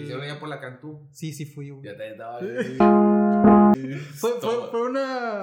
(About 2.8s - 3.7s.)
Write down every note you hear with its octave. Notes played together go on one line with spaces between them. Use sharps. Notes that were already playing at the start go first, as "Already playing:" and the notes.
Already playing: G#3 F4 G#4
G#3 F4 G#4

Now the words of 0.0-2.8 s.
hicieron allá por la Cantú? Sí, sí fui, güey. Ya te estaba.